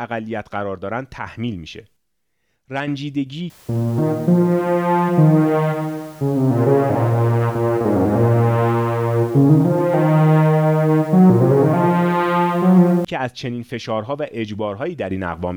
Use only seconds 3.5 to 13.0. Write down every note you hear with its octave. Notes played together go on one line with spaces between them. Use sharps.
A#2
D#3
F3
D#3
C#3
C3
A#2
C#3
G#2
A#2
A#2
A#2
G#2
F#2
G#2
A#2
C#3
D#3
D#3
F3
D#3
F#3
A#2
C3
C#3
D#3
F3
F#3
F3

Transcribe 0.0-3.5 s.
اقلیت قرار دارن تحمیل میشه. رنجیدگی